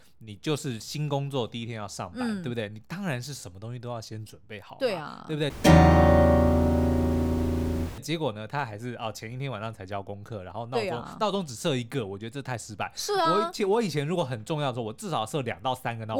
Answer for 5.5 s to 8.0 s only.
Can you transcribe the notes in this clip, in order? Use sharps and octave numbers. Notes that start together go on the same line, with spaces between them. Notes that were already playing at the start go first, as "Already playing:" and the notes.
E2 C#3 F#3 D#4 G4 D5